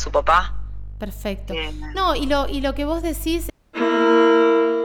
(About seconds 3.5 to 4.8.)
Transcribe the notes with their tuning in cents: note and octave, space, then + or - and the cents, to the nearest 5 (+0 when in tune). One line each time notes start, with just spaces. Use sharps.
A#3 -10 E4 +10